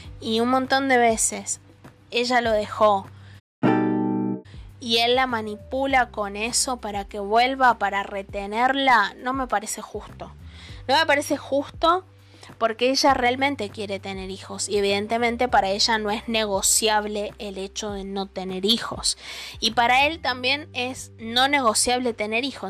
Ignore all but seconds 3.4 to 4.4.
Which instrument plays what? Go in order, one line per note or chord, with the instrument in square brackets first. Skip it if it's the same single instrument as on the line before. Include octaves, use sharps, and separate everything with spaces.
[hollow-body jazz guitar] B2 G3 D#4 E4 G4 A4